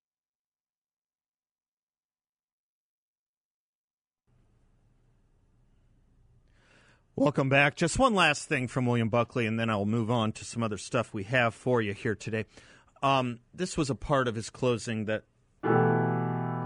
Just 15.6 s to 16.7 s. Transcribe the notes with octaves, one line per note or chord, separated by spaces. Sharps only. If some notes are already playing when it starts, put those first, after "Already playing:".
B2 E3 A3 G4 A4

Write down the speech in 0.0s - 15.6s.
Welcome back. Just one last thing from William Buckley, and then I'll move on to some other stuff we have for you here today. Um, this was a part of his closing that